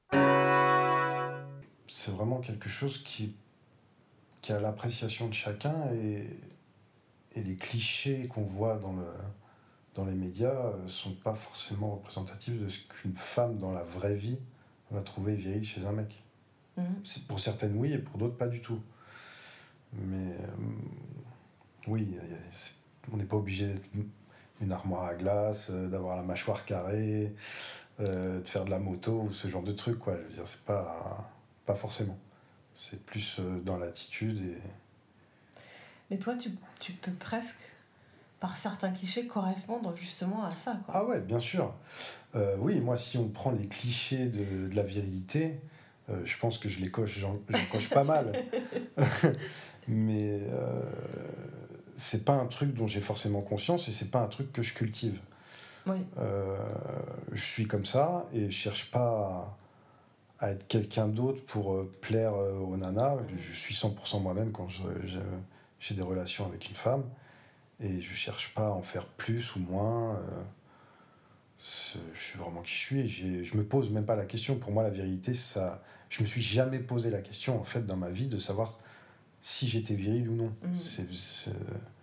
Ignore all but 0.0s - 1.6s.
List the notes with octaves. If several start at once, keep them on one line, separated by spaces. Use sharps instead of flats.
C#3 E4 F#4 B4 A#5